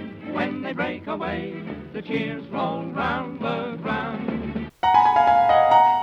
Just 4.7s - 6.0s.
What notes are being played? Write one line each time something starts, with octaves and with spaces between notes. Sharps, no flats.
F#5 A#5
G#5 B5
G#5 B5
F5 G#5
F5 G#5
D#5 F#5
F#5 A#5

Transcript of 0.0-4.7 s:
when they break away, the cheers roll round the ground.